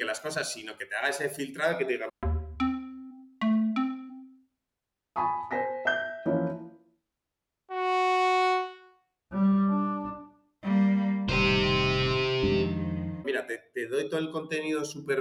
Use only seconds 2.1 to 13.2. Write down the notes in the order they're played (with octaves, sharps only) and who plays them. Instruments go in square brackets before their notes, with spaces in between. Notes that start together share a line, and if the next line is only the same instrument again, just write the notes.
[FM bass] D#2
C4
A3
C4
[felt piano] G#5 A5 B5 C#6 D#6
C5 G#5 A#6 B6
E5 G6
E3 F3 A#3 C#4 E4
[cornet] F#4
[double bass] G3
D4
[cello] G3 A#3
[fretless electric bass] F1 A2 G3 [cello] D#3 [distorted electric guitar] G4 C5
[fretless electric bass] F2 G#3 D4 [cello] D#3 F3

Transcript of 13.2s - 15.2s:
mira, te, doy todo el contenido súper